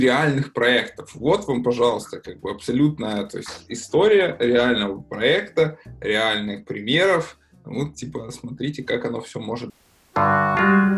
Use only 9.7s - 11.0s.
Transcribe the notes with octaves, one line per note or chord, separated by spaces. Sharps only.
G2 D3 F4 F#4
G3 G#3 F4